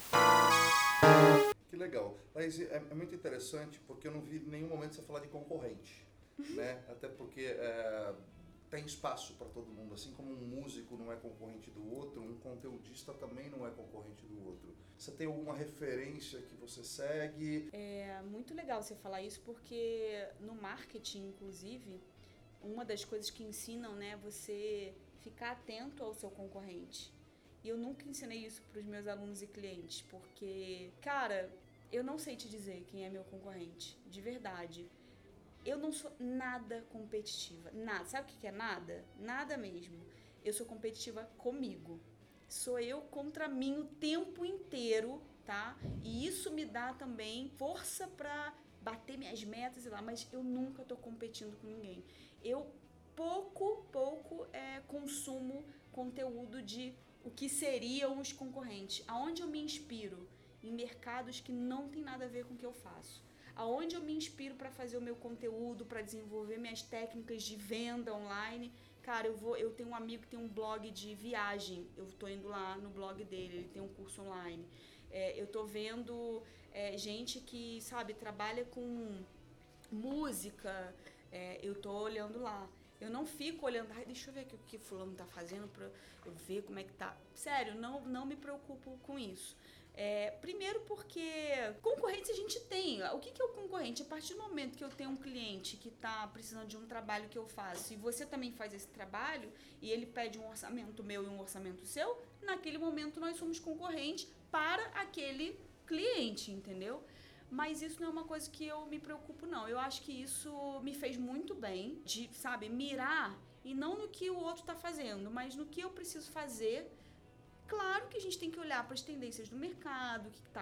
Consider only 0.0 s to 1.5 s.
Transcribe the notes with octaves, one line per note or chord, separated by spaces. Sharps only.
A2 E3 A#3 D4 F4 B4 B5
G#5 B5 C#6 D#6
D3 D#3 D4 D#4 G#4